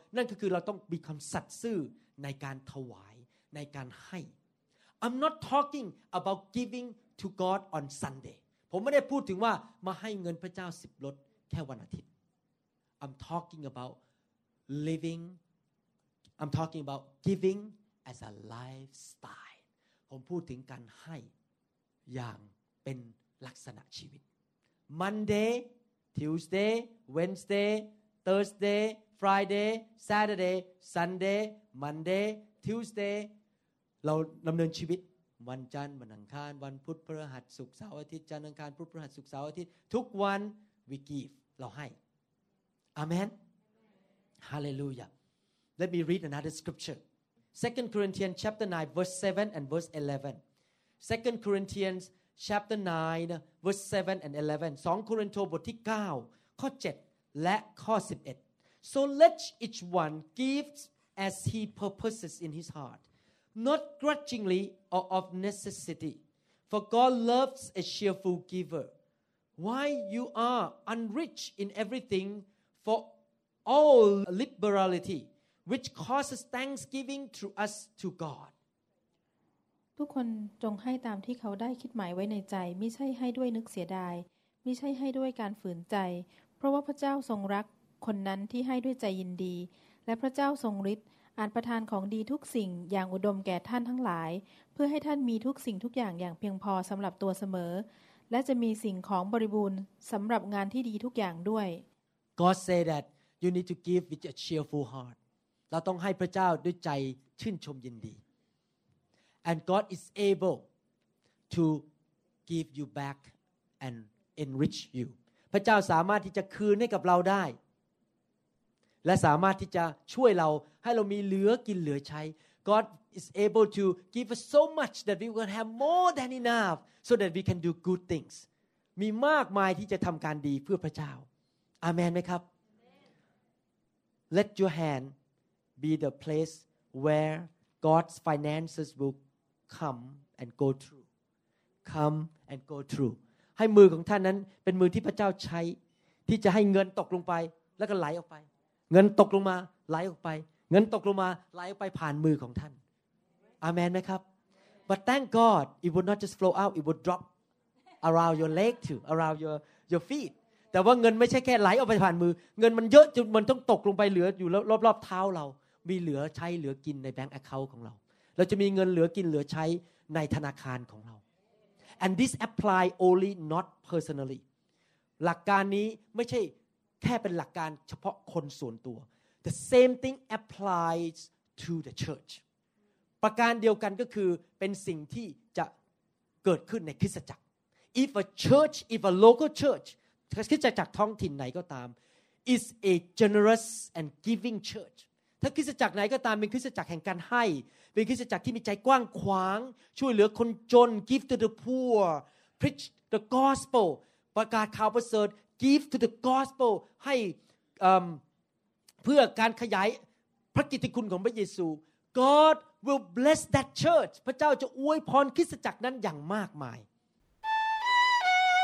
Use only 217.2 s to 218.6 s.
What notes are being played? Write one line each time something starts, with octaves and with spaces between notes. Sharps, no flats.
A5
B5
F#5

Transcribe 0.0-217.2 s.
นั่นก็คือเราต้องมีคำสัตย์ซื่อในการถวายในการให้ I'm not talking about giving to God on Sunday ผมไม่ได้พูดถึงว่ามาให้เงินพระเจ้าสิบลดแค่วันอาทิตย์ I'm talking about living I'm talking about giving as a lifestyle ผมพูดถึงการให้อย่างเป็นลักษณะชีวิต Monday Tuesday Wednesday Thursday Friday Saturday Sunday Monday Tuesday เราดำเนินชีวิตวันจันทร์วันอังคารวันพุธพฤหัสศุกร์เสาร์อาทิตย์จันทร์อังคารพุธพฤหัสศุกร์เสาร์อาทิตย์ทุกวัน we give เราให้ Amen Hallelujah Let me read another scripture 2 Corinthians chapter 9 verse 7 and verse 11 2 Corinthians chapter 9 verse 7 and 11 2 โครินธ์บทที่ 9 ข้อ 7 และข้อ 11 so let each one give as he purposes in his heart not grudgingly or of necessity for God loves a cheerful giver why you are unrich in everything for all liberality which causes thanksgiving through us to God ทุกคนจงให้ตามที่เขาได้คิดหมายไว้ในใจ ไม่ใช่ให้ด้วยนึกเสียดายไม่ใช่ให้ด้วยการฝืนใจเพราะว่าพระเจ้าทรงรักคนนั้นที่ให้ด้วยใจยินดีและพระเจ้าทรงฤทธิ์อาจประทานของดีทุกสิ่งอย่างอุดมแก่ท่านทั้งหลายเพื่อให้ท่านมีทุกสิ่งทุกอย่างอย่างเพียงพอสำหรับตัวเสมอและจะมีสิ่งของบริบูรณ์สำหรับงานที่ดีทุกอย่างด้วย God say that you need to give with a cheerful heart เราต้องให้พระเจ้าด้วยใจชื่นชมยินดี and God is able to give you back and enrich you พระเจ้าสามารถที่จะคืนให้กับเราได้และสามารถที่จะช่วยเราให้เรามีเหลือกินเหลือใช้ God is able to give us so much that we will have more than enough so that we can do good things มีมากมายที่จะทำการดีเพื่อพระเจ้าอาเมนไหมครับ Let your hand be the place where God's finances will come and go through come and go through ให้มือของท่านนั้นเป็นมือที่พระเจ้าใช้ที่จะให้เงินตกลงไปแล้วก็ไหลออกไปเงินตกลงมาไหลออกไปเงินตกลงมาไหลออกไปผ่านมือของท่านอาเมนไหมครับ but thank God it would not just flow out it would drop around your leg too around your your feet แต่ว่าเงินไม่ใช่แค่ไหลออกไปผ่านมือ เงินมันเยอะจนมันต้องตกลงไปเหลืออยู่รอบๆเท้าเรามีเหลือใช้เหลือกินในแบงก์แอคเคาท์ของเราเราจะมีเงินเหลือกินเหลือใช้ในธนาคารของเรา and this apply only not personally หลักการนี้ไม่ใช่แค่เป็นหลักการเฉพาะคนส่วนตัว the same thing applies to the church ประการเดียวกันก็คือเป็นสิ่งที่จะเกิดขึ้นในคริสตจักร if a church if a local church คริสตจักรท้องถิ่นไหนก็ตาม is a generous and giving church ถ้าคริสตจักรไหนก็ตามเป็นคริสตจักรแห่งการให้เป็นคริสตจักรที่มีใจกว้างขวาง ช่วยเหลือคนจน give to the poor preach the gospel ประกาศข่าวประเสริฐ give to the gospel ให้เพื่อการขยายพระกิตติคุณของพระเยซู God will bless that church พระเจ้าจะอวยพรคริสตจักรนั้นอย่างมากมาย